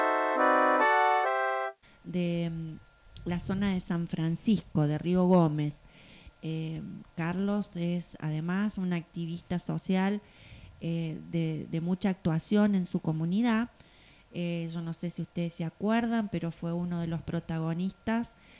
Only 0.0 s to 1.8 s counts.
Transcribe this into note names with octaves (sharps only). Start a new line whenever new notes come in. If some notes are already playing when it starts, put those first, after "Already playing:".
Already playing: D#4 F#4 A4 C5 E5
C4 D#4 F#4 B4 D5
F#4 A4 D5 F#5 A5
G4 C5 E5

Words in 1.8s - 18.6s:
de mm, la zona de San Francisco, de Río Gómez. Eh, Carlos es además un activista social eh, de, mucha actuación en su comunidad. Eh, yo no sé si ustedes se acuerdan, pero fue uno de los protagonistas